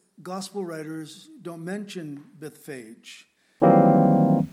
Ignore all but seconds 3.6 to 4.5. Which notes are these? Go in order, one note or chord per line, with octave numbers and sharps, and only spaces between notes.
D#3 E3 F#3 G3 A#3 C4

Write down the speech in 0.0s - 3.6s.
gospel writers don't mention Bethphage.